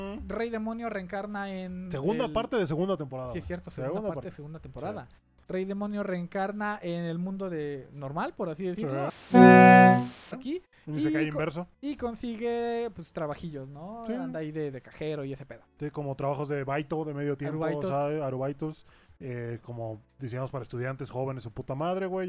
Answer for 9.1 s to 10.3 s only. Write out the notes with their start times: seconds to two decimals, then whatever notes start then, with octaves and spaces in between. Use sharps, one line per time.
9.33 B2 F#3 B3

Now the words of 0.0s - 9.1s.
Rey Demonio reencarna en. Segunda el- parte de segunda temporada. Sí, es cierto, segunda, Segunda parte, parte. segunda temporada. Rey Demonio reencarna en el mundo de normal, por así decirlo, Sí.